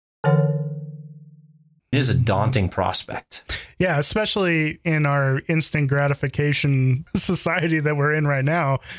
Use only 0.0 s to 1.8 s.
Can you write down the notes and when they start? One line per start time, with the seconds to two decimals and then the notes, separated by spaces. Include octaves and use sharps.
0.24 D3 E3 A#4 C#5 F#5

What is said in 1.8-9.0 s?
is a daunting prospect. Yeah, especially in our instant gratification society that we're in right now.